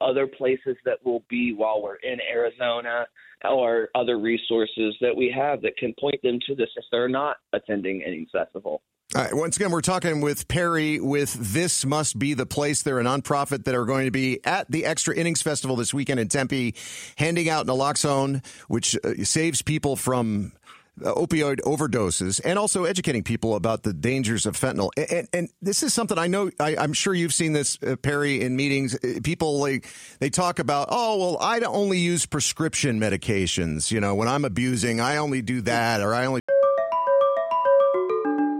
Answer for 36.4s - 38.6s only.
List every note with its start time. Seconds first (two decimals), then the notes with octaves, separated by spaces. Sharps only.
36.49 C#5
36.63 D6
36.78 E5
36.92 B5
37.07 C#5
37.21 D6
37.37 E5
37.51 B5
37.65 C#5
37.80 D6
37.94 F#4
38.10 A4
38.25 D4
38.38 D4